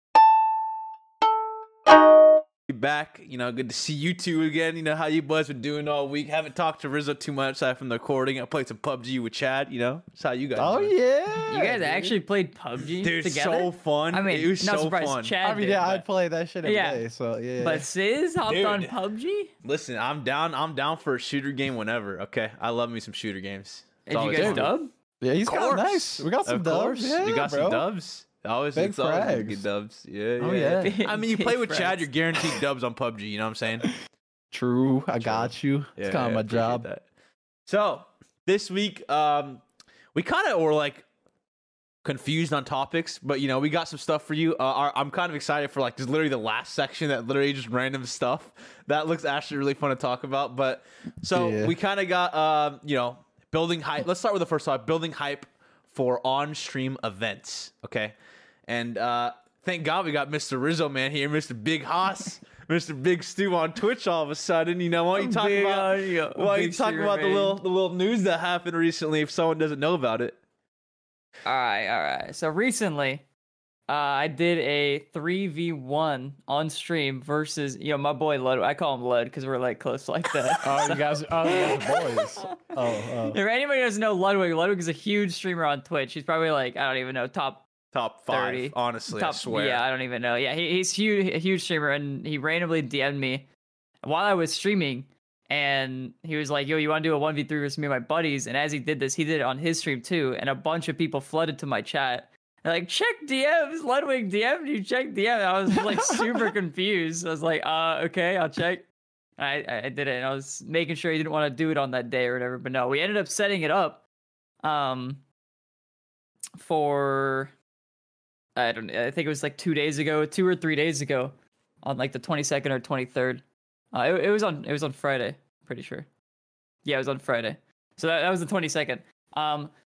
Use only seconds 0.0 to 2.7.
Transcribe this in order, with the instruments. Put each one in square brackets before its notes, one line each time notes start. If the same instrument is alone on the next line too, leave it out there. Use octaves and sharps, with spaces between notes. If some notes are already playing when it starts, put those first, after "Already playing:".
[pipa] A5
A4
D#4 F#4 G#4 D#5